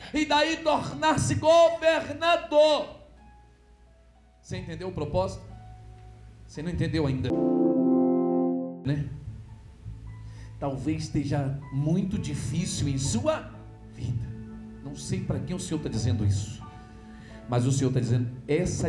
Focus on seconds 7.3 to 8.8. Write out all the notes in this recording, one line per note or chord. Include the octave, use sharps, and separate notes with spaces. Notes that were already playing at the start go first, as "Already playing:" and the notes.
Already playing: D3 F3 C4 E4
C3 F3 C4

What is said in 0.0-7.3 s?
e daí tornar-se governador. Você entendeu o propósito? Você não entendeu ainda,